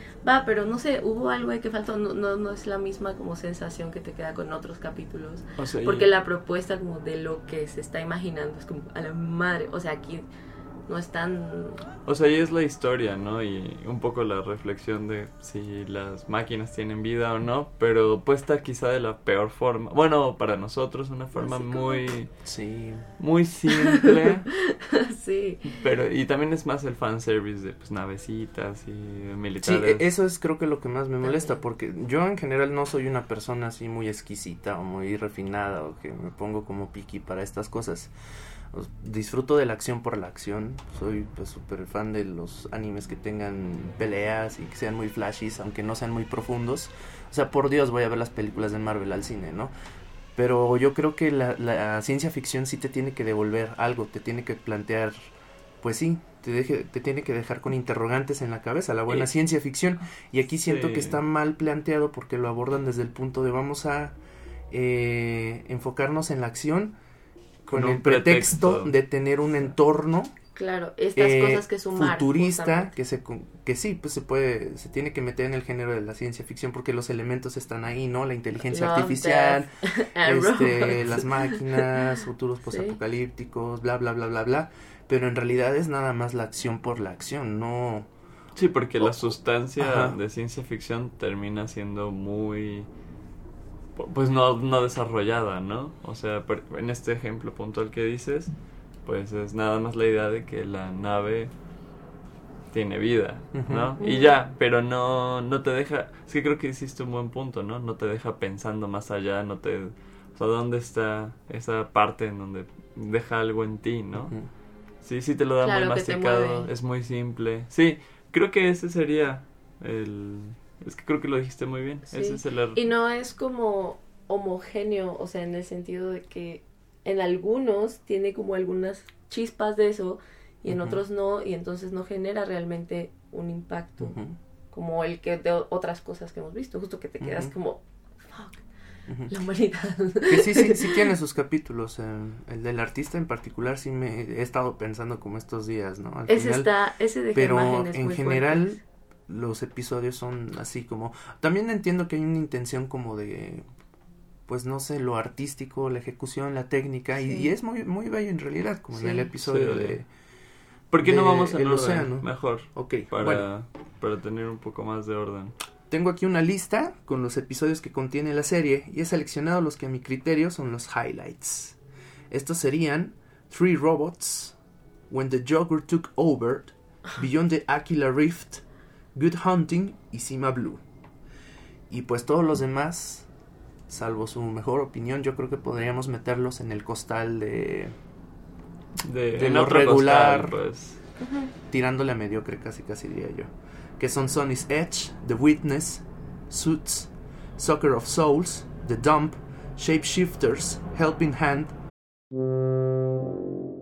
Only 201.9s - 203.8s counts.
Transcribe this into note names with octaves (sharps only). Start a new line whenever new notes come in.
C3
F#1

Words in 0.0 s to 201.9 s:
va, pero no sé, hubo algo de que faltó, no, no, no, es la misma como sensación que te queda con otros capítulos. O sea, porque y... la propuesta como de lo que se está imaginando es como a la madre, o sea, aquí no es tan... O sea, ahí es la historia, ¿no? Y un poco la reflexión de si las máquinas tienen vida o no, pero puesta quizá de la peor forma. Bueno, para nosotros una forma muy... Sí. Muy simple. sí. Pero, y también es más el fanservice de pues navecitas y militares. Sí, eso es creo que lo que más me molesta, porque yo en general no soy una persona así muy exquisita o muy refinada o que me pongo como piqui para estas cosas disfruto de la acción por la acción. Soy pues súper fan de los animes que tengan peleas y que sean muy flashies, aunque no sean muy profundos. O sea, por Dios voy a ver las películas de Marvel al cine, ¿no? Pero yo creo que la, la ciencia ficción sí te tiene que devolver algo, te tiene que plantear, pues sí, te, deje, te tiene que dejar con interrogantes en la cabeza, la buena Sí. ciencia ficción. Y aquí siento que está mal planteado porque lo abordan desde el punto de vamos a eh, enfocarnos en la acción con, el pretexto, pretexto. de tener un entorno Claro, estas eh, cosas que sumar. futurista justamente. que se que sí pues se puede se tiene que meter en el género de la ciencia ficción porque los elementos están ahí no la inteligencia Love, artificial este, las máquinas futuros Sí. posapocalípticos bla bla bla bla bla pero en realidad es nada más la acción por la acción no Sí, porque Oh, la sustancia ajá. de ciencia ficción termina siendo muy pues no, no desarrollada, ¿no? O sea, en este ejemplo puntual que dices, pues es nada más la idea de que la nave tiene vida, ¿no? Y ya, pero no, no te deja, es que creo que hiciste un buen punto, ¿no? No te deja pensando más allá, no te, o sea, ¿dónde está esa parte en donde deja algo en ti, ¿no? Sí, sí te lo da Claro, muy masticado, es muy simple. Sí, creo que ese sería el... Es que creo que lo dijiste muy bien. Sí. Ese es el... Y no es como homogéneo, o sea, en el sentido de que en algunos tiene como algunas chispas de eso y en otros no, y entonces no genera realmente un impacto como el que de otras cosas que hemos visto, justo que te quedas como, fuck, la humanidad. Que sí, sí, sí tiene sus capítulos. eh, el del artista en particular sí me he estado pensando como estos días, ¿no? Al ese final, está, ese de pero en general fuertes. Los episodios son así como... También entiendo que hay una intención como de... Pues no sé, lo artístico, la ejecución, la técnica, y, Sí. y es muy, muy bello en realidad, como en el episodio Sí. de... ¿Por qué no vamos orden? océano. Mejor. Ok, Para, bueno, para tener un poco más de orden. tengo aquí una lista con los episodios que contiene la serie y he seleccionado los que a mi criterio son los highlights. Estos serían Three Robots, When the Joker Took Over, Beyond the Aquila Rift, Good Hunting y Cima Blue. Y pues todos los demás, salvo su mejor opinión, yo creo que podríamos meterlos en el costal de De, lo regular. costal, pues. tirándole a mediocre casi casi diría yo. Que son Sonny's Edge, The Witness, Suits, Soccer of Souls, The Dump, Shapeshifters, Helping Hand,